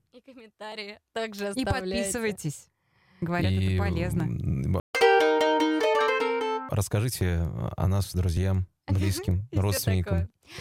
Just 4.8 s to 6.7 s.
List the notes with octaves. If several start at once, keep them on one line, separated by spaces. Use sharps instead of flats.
C5
G4 A#4
D#4
D#4
D#4
A4 D#5
D5
C4
C5
C4 A#4
A4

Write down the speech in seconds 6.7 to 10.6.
Расскажите о нас друзьям, близким, родственникам.